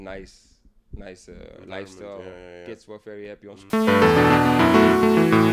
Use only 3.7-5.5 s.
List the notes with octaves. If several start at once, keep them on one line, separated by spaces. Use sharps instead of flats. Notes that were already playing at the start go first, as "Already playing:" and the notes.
A3
G2 B4
E2 A4
B2 D4
B2 D4
B3
F#2 E4
A3 F#4
A3
A3
E3
A2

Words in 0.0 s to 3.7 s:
nice, nice uh, lifestyle. yeah, yeah, yeah. Kids were very happy on Mm.